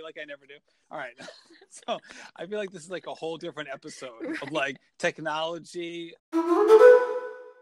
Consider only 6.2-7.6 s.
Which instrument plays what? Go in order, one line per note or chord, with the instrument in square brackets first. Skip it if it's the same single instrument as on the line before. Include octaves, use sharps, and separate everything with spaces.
[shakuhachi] E4
F4
G#4
A4
B4